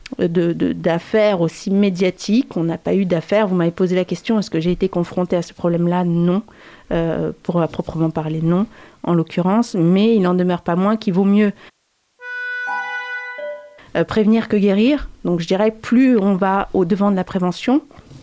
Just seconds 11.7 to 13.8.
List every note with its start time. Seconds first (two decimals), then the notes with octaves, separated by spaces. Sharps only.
12.21 B4
12.67 G5 G#5 B5
13.38 D5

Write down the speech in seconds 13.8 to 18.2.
euh, prévenir que guérir. Donc je dirais, plus on va au devant de la prévention,